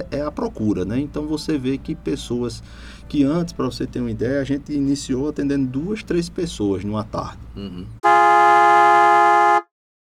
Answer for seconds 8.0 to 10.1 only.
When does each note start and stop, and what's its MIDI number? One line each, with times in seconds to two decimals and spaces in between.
8.04 9.58 65
8.04 9.58 68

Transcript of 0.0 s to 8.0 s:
é a procura, né? Então você vê que pessoas que antes, para você ter uma ideia, a gente iniciou atendendo duas, três pessoas numa tarde. Uhum.